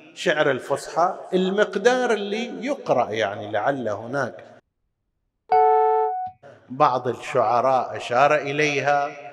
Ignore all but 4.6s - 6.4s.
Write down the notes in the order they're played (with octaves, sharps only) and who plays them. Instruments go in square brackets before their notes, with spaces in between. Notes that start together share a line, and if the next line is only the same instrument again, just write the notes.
[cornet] A4 [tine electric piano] F#5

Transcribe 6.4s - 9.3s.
بعض الشعراء أشار إليها